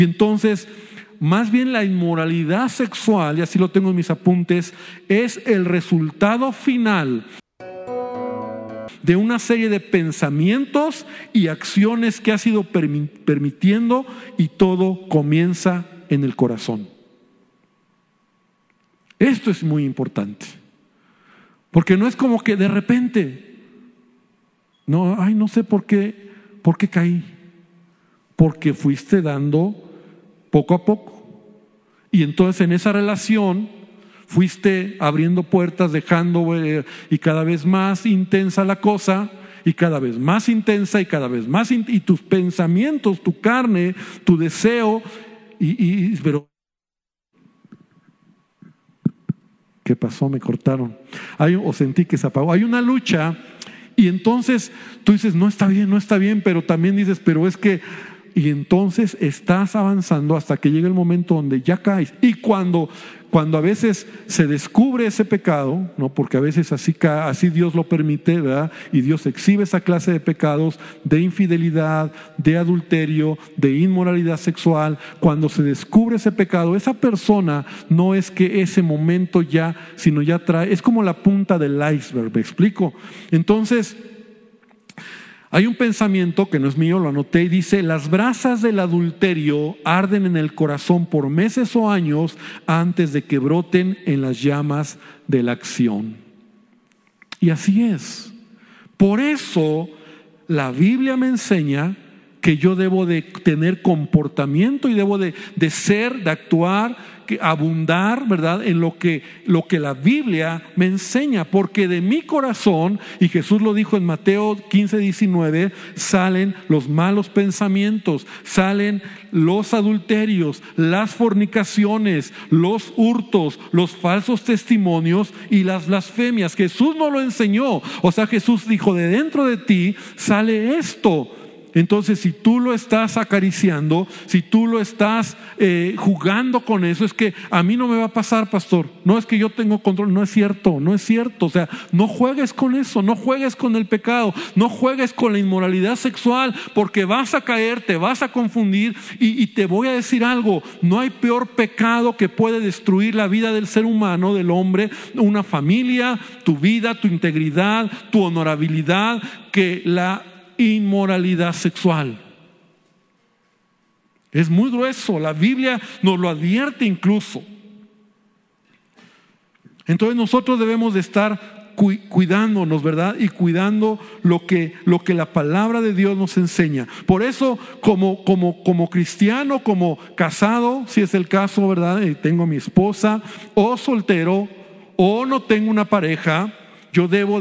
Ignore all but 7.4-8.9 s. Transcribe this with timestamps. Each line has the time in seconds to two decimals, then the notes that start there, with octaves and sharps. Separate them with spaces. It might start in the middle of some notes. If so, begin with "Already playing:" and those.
7.60 F#3
7.87 B3
8.14 A2
8.42 A2
8.69 A2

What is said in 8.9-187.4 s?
de una serie de pensamientos y acciones que ha sido permitiendo y todo comienza en el corazón. Esto es muy importante. Porque no es como que de repente, no, ay, no sé por qué, por qué caí. Porque fuiste dando poco a poco. Y entonces en esa relación fuiste abriendo puertas, dejando eh, y cada vez más intensa la cosa y cada vez más intensa y cada vez más y tus pensamientos, tu carne, tu deseo y, pero ¿Qué pasó? Me cortaron. Hay, o sentí que se apagó. Hay una lucha y entonces tú dices, no está bien, no está bien, pero también dices, pero es que y entonces estás avanzando hasta que llega el momento donde ya caes. Y cuando, cuando a veces se descubre ese pecado, ¿no? porque a veces así, así Dios lo permite, ¿verdad? y Dios exhibe esa clase de pecados de infidelidad, de adulterio, de inmoralidad sexual, cuando se descubre ese pecado, esa persona no es que ese momento ya, sino ya trae, es como la punta del iceberg, ¿me explico? Entonces, hay un pensamiento que no es mío, lo anoté y dice, las brasas del adulterio arden en el corazón por meses o años antes de que broten en las llamas de la acción. Y así es. Por eso la Biblia me enseña que yo debo de tener comportamiento y debo de, de ser, de actuar abundar, ¿verdad?, en lo que, lo que la Biblia me enseña, porque de mi corazón, y Jesús lo dijo en Mateo 15, 19, salen los malos pensamientos, salen los adulterios, las fornicaciones, los hurtos, los falsos testimonios y las blasfemias. Jesús no lo enseñó, o sea, Jesús dijo, de dentro de ti sale esto. Entonces, si tú lo estás acariciando, si tú lo estás eh, jugando con eso, es que a mí no me va a pasar, pastor. No es que yo tengo control, no es cierto, no es cierto. O sea, no juegues con eso, no juegues con el pecado, no juegues con la inmoralidad sexual, porque vas a caer, te vas a confundir y, y te voy a decir algo, no hay peor pecado que puede destruir la vida del ser humano, del hombre, una familia, tu vida, tu integridad, tu honorabilidad, que la inmoralidad sexual. Es muy grueso, la Biblia nos lo advierte incluso. Entonces nosotros debemos de estar cuidándonos, ¿verdad? Y cuidando lo que, lo que la palabra de Dios nos enseña. Por eso, como, como, como cristiano, como casado, si es el caso, ¿verdad? Y tengo mi esposa, o soltero, o no tengo una pareja, yo debo